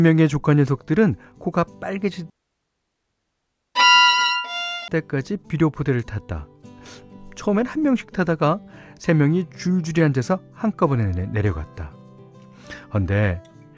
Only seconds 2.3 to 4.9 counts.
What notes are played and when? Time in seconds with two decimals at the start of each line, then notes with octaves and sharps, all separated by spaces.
3.76 B5 F6
4.46 F5